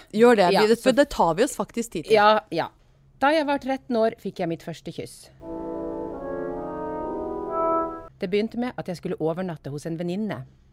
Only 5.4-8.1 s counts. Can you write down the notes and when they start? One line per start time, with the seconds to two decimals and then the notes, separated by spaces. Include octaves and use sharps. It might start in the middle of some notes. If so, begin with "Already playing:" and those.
Already playing: A1 G2 E3 A3
5.65 D4
6.10 F2 D3 F3 C#4
6.55 D#4
7.01 E2 B2 G3 B3
7.46 E4